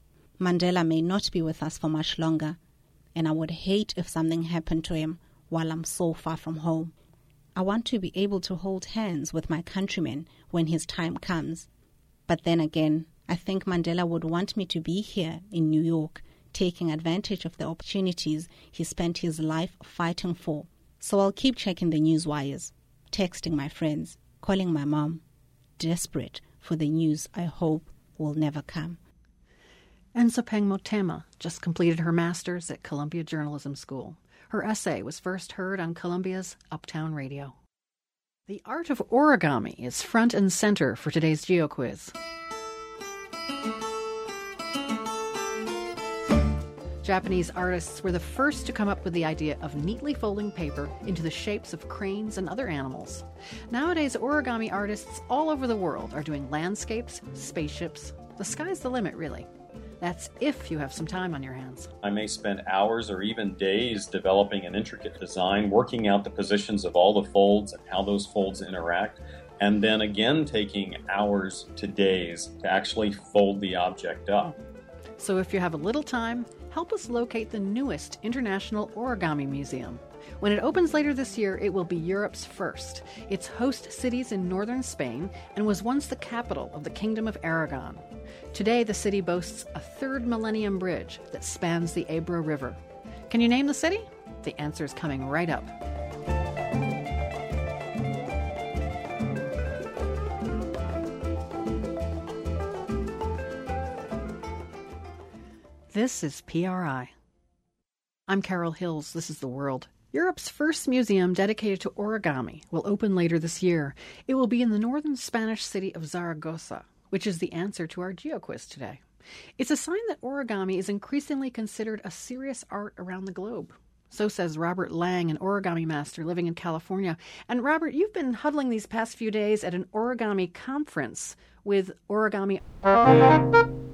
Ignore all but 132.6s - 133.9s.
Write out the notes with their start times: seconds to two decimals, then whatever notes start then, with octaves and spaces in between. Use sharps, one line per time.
132.84 G3
132.94 A#3
133.04 C3 D#3 A#3 C4
133.20 C4
133.29 D#4
133.53 A#4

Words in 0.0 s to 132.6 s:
Mandela may not be with us for much longer, and I would hate if something happened to him while I'm so far from home. I want to be able to hold hands with my countrymen when his time comes. But then again, I think Mandela would want me to be here in New York, taking advantage of the opportunities he spent his life fighting for. So I'll keep checking the news wires, texting my friends, calling my mom, desperate for the news I hope will never come. Ensapeng Motema just completed her master's at Columbia Journalism School. Her essay was first heard on Columbia's Uptown Radio. The art of origami is front and center for today's GeoQuiz. Japanese artists were the first to come up with the idea of neatly folding paper into the shapes of cranes and other animals. Nowadays, origami artists all over the world are doing landscapes, spaceships. The sky's the limit, really. That's if you have some time on your hands. I may spend hours or even days developing an intricate design, working out the positions of all the folds and how those folds interact, and then again taking hours to days to actually fold the object up. So if you have a little time, help us locate the newest International Origami Museum. When it opens later this year, it will be Europe's first. Its host cities in northern Spain and was once the capital of the Kingdom of Aragon. Today, the city boasts a third millennium bridge that spans the Ebro River. Can you name the city? The answer is coming right up. This is PRI. I'm Carol Hills. This is The World. Europe's first museum dedicated to origami will open later this year. It will be in the northern Spanish city of Zaragoza, which is the answer to our GeoQuiz today. It's a sign that origami is increasingly considered a serious art around the globe. So says Robert Lang, an origami master living in California. And Robert, you've been huddling these past few days at an origami conference with origami